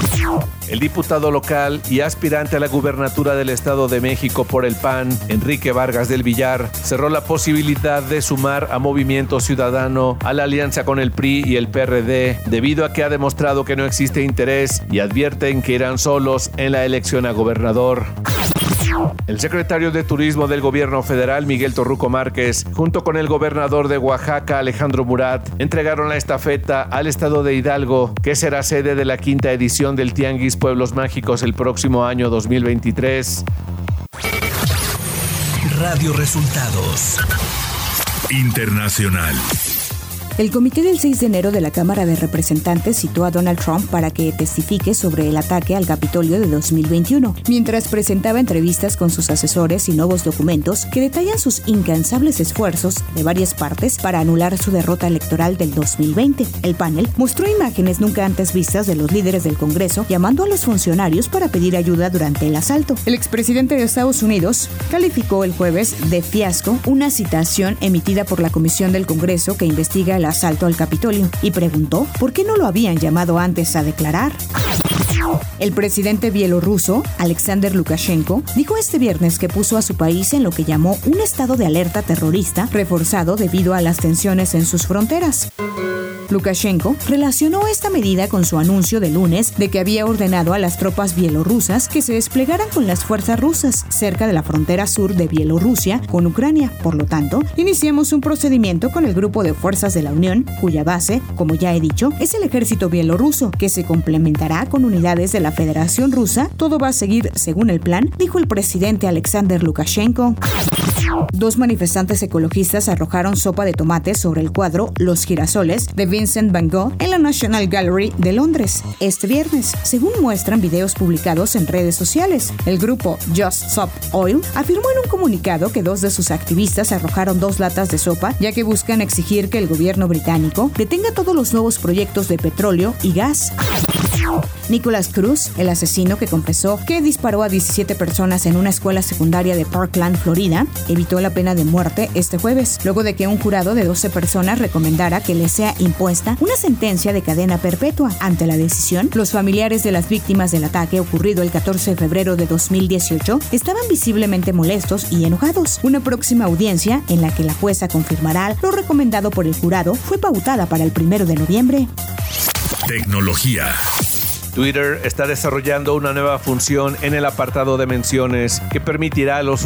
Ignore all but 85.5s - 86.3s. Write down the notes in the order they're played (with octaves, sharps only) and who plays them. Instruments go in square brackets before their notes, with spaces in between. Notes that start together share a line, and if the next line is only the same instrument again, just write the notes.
[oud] G#3
F#3